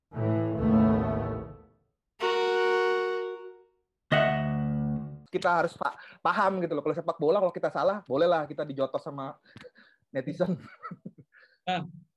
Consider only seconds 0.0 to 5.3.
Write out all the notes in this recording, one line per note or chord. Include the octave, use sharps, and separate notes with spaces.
A2 E3
A1 D#2 C#3 A3 B3
F#4 A#4
D2 D#5 E5 F#5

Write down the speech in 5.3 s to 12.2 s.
kita harus paham gitu loh. Kalau sepak bola kalau kita salah, bolehlah kita dijotos sama netizen. Nah,